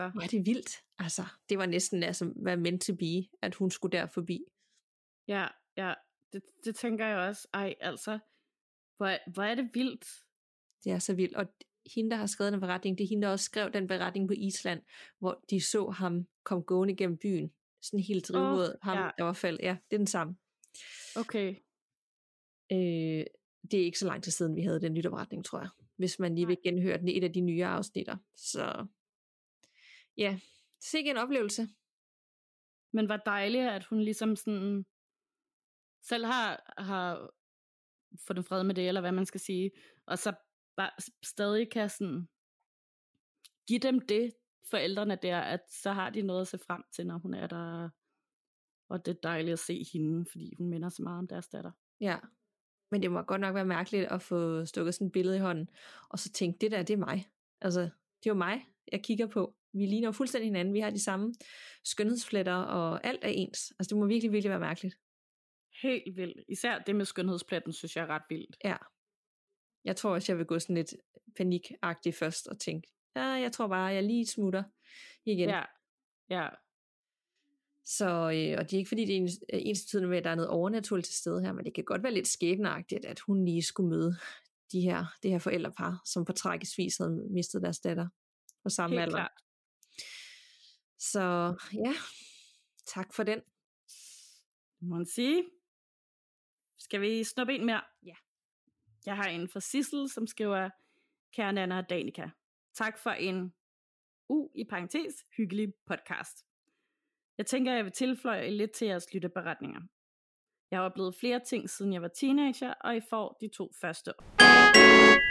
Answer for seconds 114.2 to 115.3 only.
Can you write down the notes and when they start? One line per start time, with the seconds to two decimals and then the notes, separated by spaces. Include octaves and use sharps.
114.40 B1 F2 B3 G#4 G#6 G7
114.74 C#3 F#3 A3 C#5 B6 F7